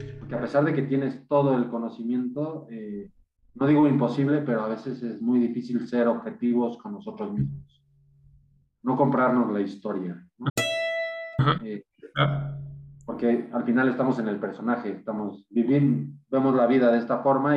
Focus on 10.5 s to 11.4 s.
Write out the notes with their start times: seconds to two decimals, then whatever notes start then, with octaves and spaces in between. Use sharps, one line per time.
10.57 E5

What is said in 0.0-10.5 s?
porque a pesar de que tienes todo el conocimiento, eh, no digo imposible, pero a veces es muy difícil ser objetivos con nosotros mismos. No comprarnos la historia.